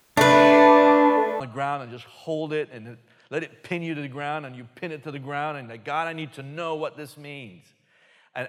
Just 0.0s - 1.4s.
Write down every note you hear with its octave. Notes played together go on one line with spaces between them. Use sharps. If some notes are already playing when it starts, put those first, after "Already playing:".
A3 D4 B4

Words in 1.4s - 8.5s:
the ground and just hold it and let it pin you to the ground and you pin it to the ground and like, God, I need to know what this means. And,